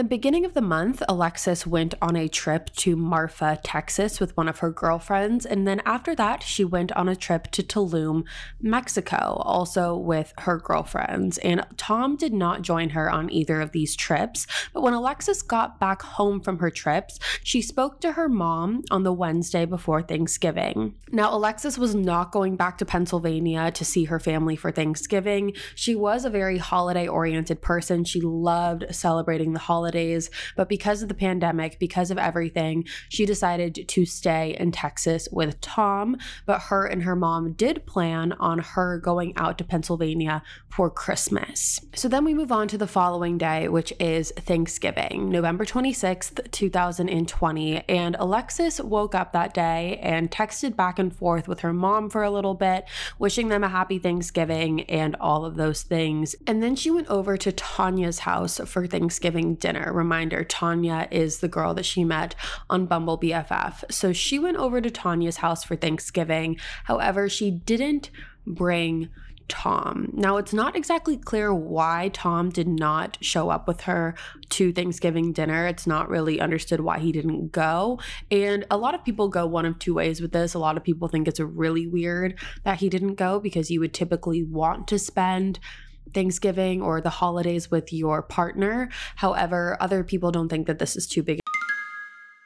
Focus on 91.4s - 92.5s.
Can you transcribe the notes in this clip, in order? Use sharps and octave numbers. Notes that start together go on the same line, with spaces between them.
D#6
C7
F6
G#6